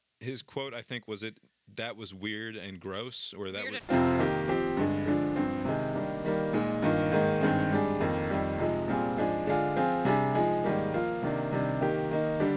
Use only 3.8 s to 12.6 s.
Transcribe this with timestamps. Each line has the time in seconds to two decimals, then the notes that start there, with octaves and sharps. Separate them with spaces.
3.89 F2 C3 F3 C4 F4
4.19 D#3 A#3 D#4 G4
4.48 F3 C4 G4
4.77 G2 D3 G#3
5.06 D3 F3 G#3 D4 G#4
5.36 G2 F3 C4
5.65 C3 D#3 G#3
5.94 D#3 G3 A#3 D4
6.25 D#3 G3 A#3
6.53 A#2 G#3 D#4
6.82 G2 D#3 A#3 F4
7.12 G#2 D#3 A#3 D#4
7.41 G2 D#3 G#3 C4
7.71 G#2 G3 D4 G#4
8.00 F2 D#3 A#3
8.30 F2 D#3 G3
8.59 C3 F3 G#3 D#4
8.88 A#2 G3 C4 F4 G#4
9.17 G#2 F3 G#3 D4 G#4
9.47 D3 G#3 D4 F4 G#4
9.76 F3 C4 F4 G#4
10.05 C3 G3 D4 G#4
10.34 F3 G#3 D#4 G#4
10.64 G#2 D#3 G3 A#3
10.94 F3 A#3 F4
11.22 C3 D#3 A#3 D4
11.52 C3 D#3 G3 D4
11.81 D#3 A#3 D#4 G4
12.11 D#3 A#3 D#4
12.40 D3 G3 D4 G4